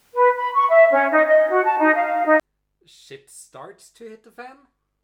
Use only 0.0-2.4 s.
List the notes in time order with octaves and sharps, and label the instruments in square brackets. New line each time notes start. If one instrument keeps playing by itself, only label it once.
[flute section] B4
B5
C#6
E5
C#4
D#4
D#5
F#4
A5
D#4
F5
D#4